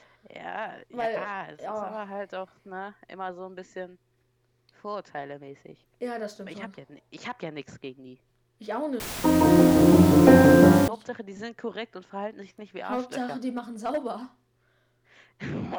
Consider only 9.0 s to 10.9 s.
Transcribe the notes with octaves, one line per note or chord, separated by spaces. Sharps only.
F2 D#4
D3 F3 D#4
F2
D3 F3
F#2
D3 F3
F#2 C4
D3 F3
G2 C#4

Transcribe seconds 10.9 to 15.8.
Hauptsache, die sind korrekt und verhalten sich nicht wie Hauptsache, Arschlöcher. die machen sauber.